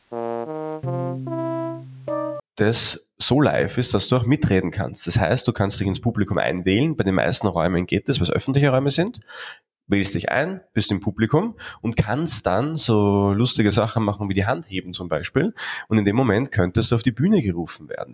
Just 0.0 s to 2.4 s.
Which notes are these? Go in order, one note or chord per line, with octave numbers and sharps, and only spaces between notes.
A#2
D#3
C3 F3
E4
D#4 D5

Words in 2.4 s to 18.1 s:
das so live ist, dass du auch mitreden kannst. Das heißt, du kannst dich ins Publikum einwählen. Bei den meisten Räumen geht das, was öffentliche Räume sind. Wählst dich ein, bist im Publikum und kannst dann so lustige Sachen machen wie die Hand heben zum Beispiel. Und in dem Moment könntest du auf die Bühne gerufen werden.